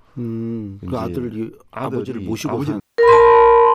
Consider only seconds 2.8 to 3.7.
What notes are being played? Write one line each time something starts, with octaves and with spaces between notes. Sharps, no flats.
A#4 A5 B5 C6